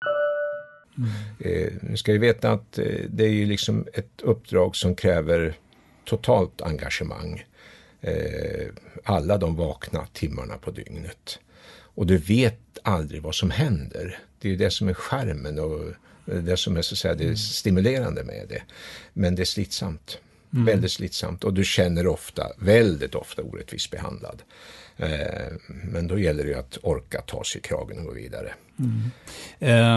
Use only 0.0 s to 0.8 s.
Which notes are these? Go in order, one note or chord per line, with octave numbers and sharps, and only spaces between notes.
D5 E6 F#6